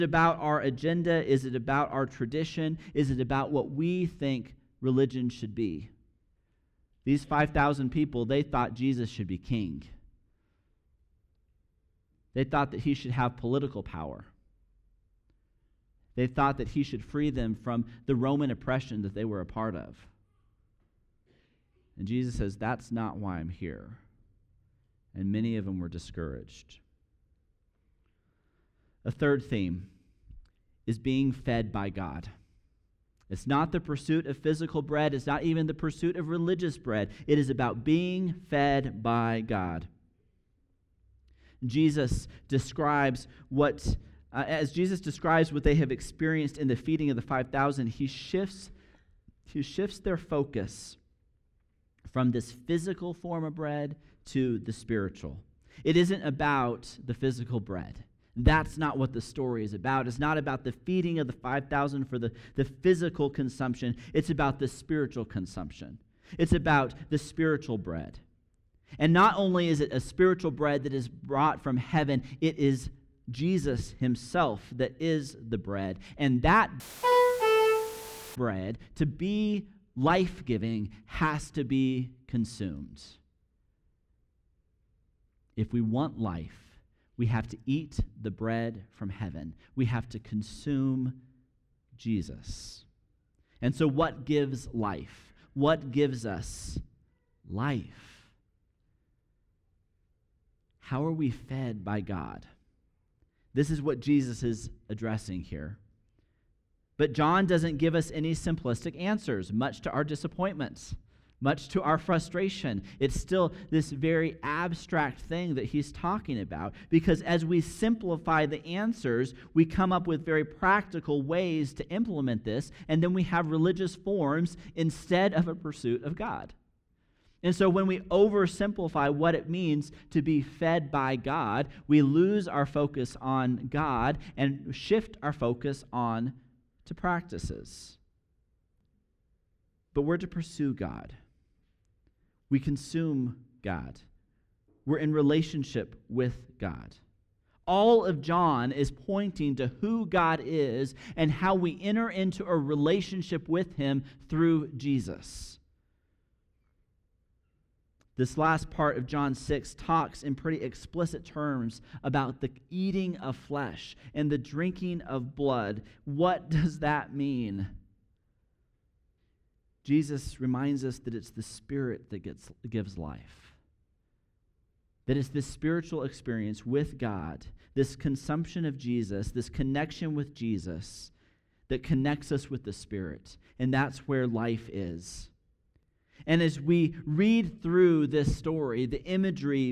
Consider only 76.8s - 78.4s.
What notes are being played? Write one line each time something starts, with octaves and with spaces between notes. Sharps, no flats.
B4
A4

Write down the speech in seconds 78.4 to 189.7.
bread, to be life giving, has to be consumed. If we want life, we have to eat the bread from heaven. We have to consume Jesus. And so, what gives life? What gives us life? How are we fed by God? This is what Jesus is addressing here. But John doesn't give us any simplistic answers, much to our disappointments, much to our frustration. It's still this very abstract thing that he's talking about because as we simplify the answers, we come up with very practical ways to implement this, and then we have religious forms instead of a pursuit of God. And so when we oversimplify what it means to be fed by God, we lose our focus on God and shift our focus on to practices. But we're to pursue God. We consume God. We're in relationship with God. All of John is pointing to who God is and how we enter into a relationship with him through Jesus. This last part of John 6 talks in pretty explicit terms about the eating of flesh and the drinking of blood. What does that mean? Jesus reminds us that it's the Spirit that gets, gives life. That it's this spiritual experience with God, this consumption of Jesus, this connection with Jesus that connects us with the Spirit. And that's where life is. And as we read through this story, the imagery